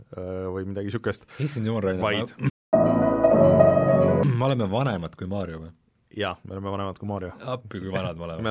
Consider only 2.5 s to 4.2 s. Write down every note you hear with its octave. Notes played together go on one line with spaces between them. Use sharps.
A1 A2 E3 B3 D#5
B4
D#5
F#1 F#2 E3 A3 C#4 C#5
D#5
F#2 C#3 E3 C#5
B4